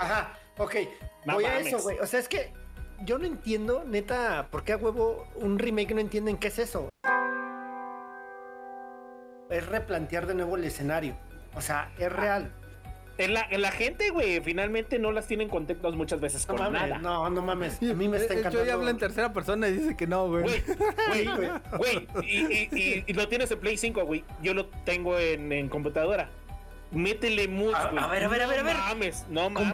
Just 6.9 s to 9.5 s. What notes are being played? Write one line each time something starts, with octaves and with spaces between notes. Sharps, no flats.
B3 G4 C5